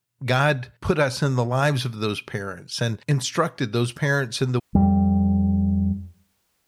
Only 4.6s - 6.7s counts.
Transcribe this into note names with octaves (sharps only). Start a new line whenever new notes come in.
F2 G3